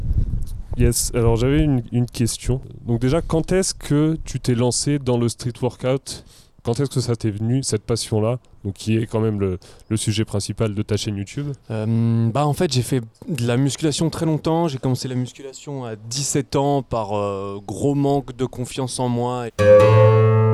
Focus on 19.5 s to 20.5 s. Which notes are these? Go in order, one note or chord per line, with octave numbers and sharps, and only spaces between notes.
G#2
A2